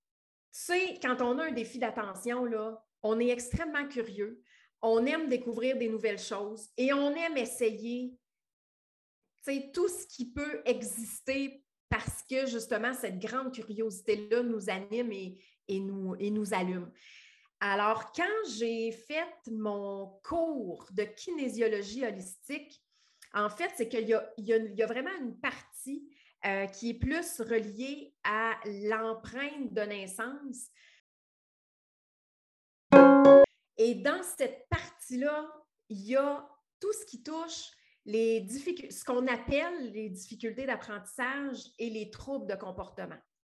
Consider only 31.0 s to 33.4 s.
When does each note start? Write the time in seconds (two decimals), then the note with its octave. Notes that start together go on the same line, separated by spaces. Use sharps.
32.92 C#4 C5
33.25 C#5